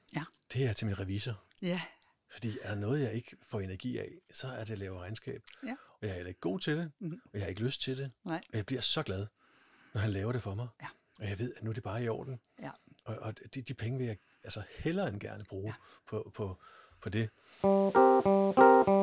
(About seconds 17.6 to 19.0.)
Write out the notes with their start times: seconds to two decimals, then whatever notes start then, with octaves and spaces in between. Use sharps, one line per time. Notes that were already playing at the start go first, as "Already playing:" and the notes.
17.64 G3
17.95 C4 G4 A#4
18.26 G3
18.57 C4 G4 A#4
18.87 G3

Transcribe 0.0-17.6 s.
ja. det er til min revisor. Ja. Fordi er der noget, jeg ikke får energi af, så er det at lave regnskab. Ja. Og jeg er heller ikke god til det, mm-hmm. og jeg har ikke lyst til det. Nej. Og jeg bliver så glad, når han laver det for mig. Ja. Og jeg ved, at nu er det bare i orden. Ja. Og, og de, de penge vil jeg altså hellere end gerne bruge ja. på, på, på det.